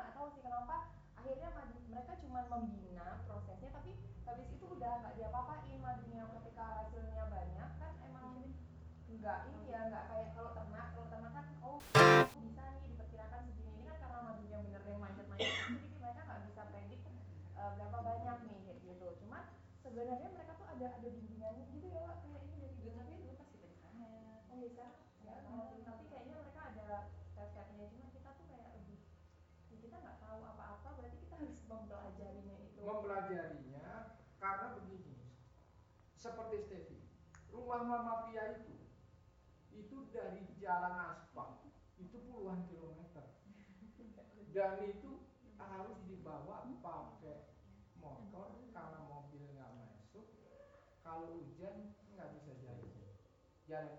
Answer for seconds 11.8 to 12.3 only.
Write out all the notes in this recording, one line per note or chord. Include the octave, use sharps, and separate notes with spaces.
D3 G3 C4 F4